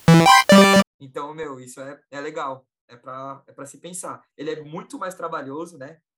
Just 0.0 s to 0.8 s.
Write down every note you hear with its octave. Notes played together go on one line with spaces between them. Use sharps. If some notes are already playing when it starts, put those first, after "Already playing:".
E3
G5 B5 C6
G3 D5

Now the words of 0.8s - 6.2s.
Então, meu, isso é, é legal. É para é se pensar. Ele é muito mais trabalhoso, né?